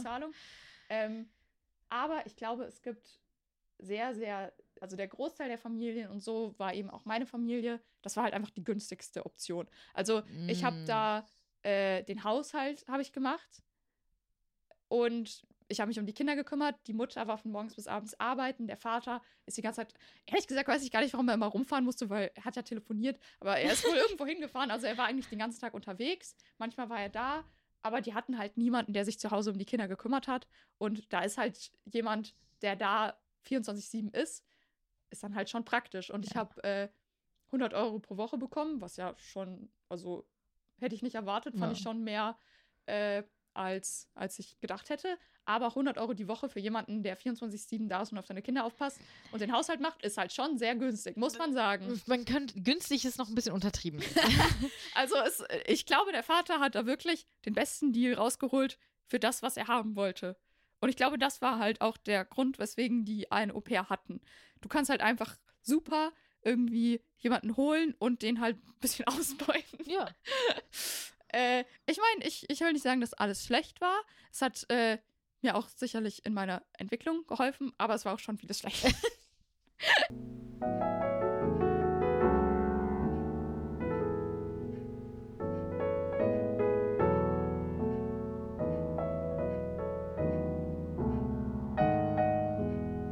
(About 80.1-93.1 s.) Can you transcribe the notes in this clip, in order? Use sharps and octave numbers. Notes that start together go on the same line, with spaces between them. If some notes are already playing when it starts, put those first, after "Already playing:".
Already playing: B2 A3
A2 F#3 B3 D#5 F#5
E5 G#5
C#5 E5
F#4 A4
E2 C#3 E3 A3 G#4
F#4 A4
F#4 A4
G#4 B4
C#2 C#3 F#3 A3 F#4 A4
D#2 D#3 A3
G#2 E3 B3 B4
A4
G#4 B4
B2 A3
F#2 E3 B3 A4 C#5
B4
A4 C#5
C#5
A2 G#3 B3 B4 D#5
G#4 B4
E2 B2 F#3 B3 A4 C#5
B2 F#3 A3
E2 D#3 A3 B4 D#5
C#5 E5
B4
C#5
E2 B2 F#3 B4 D#5
A4 C#5
E2 D#3 F#3 A3 B4 D#5
C#2 B2 A3
G#2 D#3 A3 D#5 F#5
D#5 F#5
E2 B2 G#3